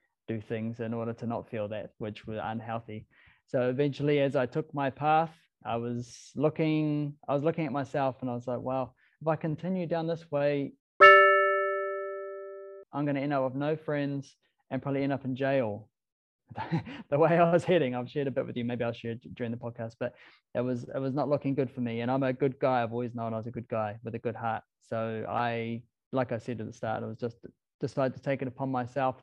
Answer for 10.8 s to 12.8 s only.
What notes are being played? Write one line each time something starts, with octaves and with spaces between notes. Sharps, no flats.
G4 D5 E6 A6 C#7 F7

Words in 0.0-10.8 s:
do things in order to not feel that, which were unhealthy. So eventually, as I took my path, I was looking, I was looking at myself and I was like, wow, if I continue down this way,